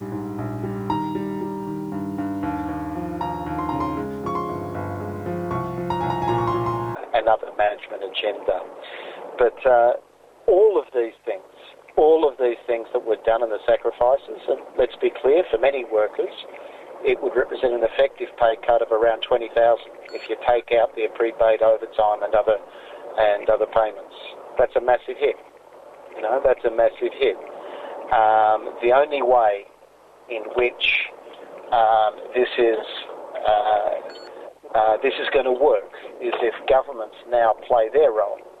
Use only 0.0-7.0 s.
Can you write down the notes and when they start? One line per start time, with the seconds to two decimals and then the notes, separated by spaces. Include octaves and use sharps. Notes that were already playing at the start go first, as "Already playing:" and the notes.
Already playing: A#1 G#2 G3
0.12 G#2
0.38 A#1
0.63 G3
0.89 D#3 A#5
1.15 G3
1.41 G3
1.67 D#3
1.92 G2
2.18 G2
2.43 D#2
2.69 D#2
2.95 F3
3.21 D#2 A#5
3.46 D#2
3.59 C6
3.69 C#3 A#5
3.80 C6
3.97 G#3
4.23 F3 C#6
4.35 C6
4.49 G1
4.74 G1
5.00 G#3
5.26 F3
5.51 C2 C#6
5.78 F3
5.90 A#5
6.01 C2 G#5
6.10 A#5
6.22 G#5
6.28 A#2 A#5
6.38 C#6
6.47 C6
6.54 A#2
6.66 C6